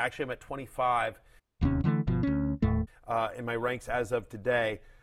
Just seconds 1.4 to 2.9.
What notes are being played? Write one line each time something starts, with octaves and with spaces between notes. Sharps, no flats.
D1 D#2 C3 C#4
D3 E3 G3 A3
G1 B2 F3
D2 C#4
D#1 D#2 A2 A3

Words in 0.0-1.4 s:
Actually, I'm at 25